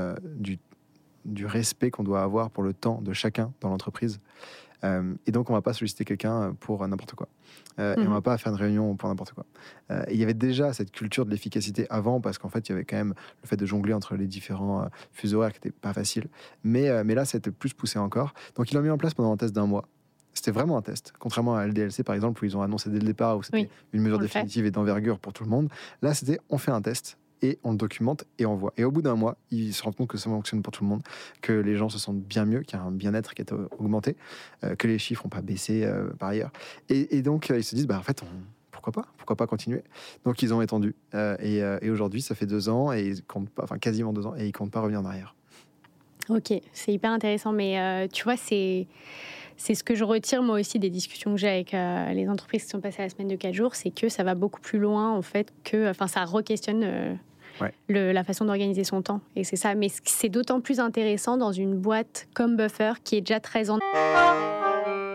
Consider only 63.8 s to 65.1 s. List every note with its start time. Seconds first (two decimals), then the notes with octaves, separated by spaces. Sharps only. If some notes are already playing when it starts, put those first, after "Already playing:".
Already playing: G4
63.92 D#3
64.15 D#4 F4
64.37 G#3
64.61 G3 G4
64.83 G3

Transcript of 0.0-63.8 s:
du du respect qu'on doit avoir pour le temps de chacun dans l'entreprise. Euh, et donc, on va pas solliciter quelqu'un pour n'importe quoi. Euh, Et on mhm. va pas faire une réunion pour n'importe quoi. Euh, il y avait déjà cette culture de l'efficacité avant, parce qu'en fait, il y avait quand même le fait de jongler entre les différents fuseaux horaires qui n'était pas facile. Mais, mais là, c'était plus poussé encore. Donc, ils l'ont mis en place pendant un test d'un mois. C'était vraiment un test. Contrairement à LDLC, par exemple, où ils ont annoncé dès le départ, où c'était une mesure définitive et d'envergure pour tout le monde. Là, c'était on fait un test et on le documente et on voit. Et au bout d'un mois, ils se rendent compte que ça fonctionne pour tout le monde, que les gens se sentent bien mieux, qu'il y a un bien-être qui est augmenté, euh, que les chiffres n'ont pas baissé euh, par ailleurs. Et, donc, euh, ils se disent, bah, en fait, pourquoi pas? Pourquoi pas continuer? Donc, ils ont étendu. et, aujourd'hui, ça fait deux ans, et ils comptent enfin quasiment deux ans, et ils comptent pas revenir en arrière. Ok, c'est hyper intéressant, mais tu vois, c'est c'est ce que je retire moi aussi des discussions que j'ai avec les entreprises qui sont passées à la semaine de 4 jours, c'est que ça va beaucoup plus loin en fait que, enfin, ça re-questionne la façon d'organiser son temps. Et c'est ça. Mais c'est d'autant plus intéressant dans une boîte comme Buffer qui est déjà très en